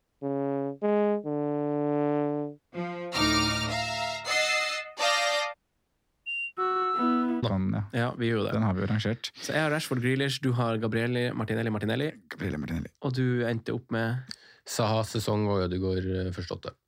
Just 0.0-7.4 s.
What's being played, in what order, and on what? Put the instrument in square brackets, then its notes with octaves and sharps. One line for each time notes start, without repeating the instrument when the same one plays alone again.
[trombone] C#3
G#3
D3
[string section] F3
D2 A2 D#4 D6 F6 A#6
E5 F5 A#5
D#5 F#5 E6 A6 C7
D5 F5 A5 D#6 G6 A#6
[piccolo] F7
[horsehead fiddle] F#4 [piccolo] E6
[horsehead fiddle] B3 E4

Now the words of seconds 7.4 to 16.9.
da. Ja. Ja, vi gjorde det. Den har vi jo rangert. Så jeg har Rashford Grealish, du har Gabrielli, Martinelli, Martinelli, Gabriele Martinelli. og du endte opp med Saha, sesong og Ødegaard eh, første åtte.